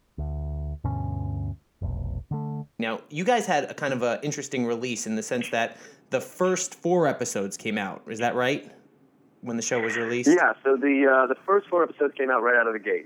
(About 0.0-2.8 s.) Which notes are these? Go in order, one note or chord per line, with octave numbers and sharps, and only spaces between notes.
D2
D2 G2 B2 C#4
F1 B1
D3 A3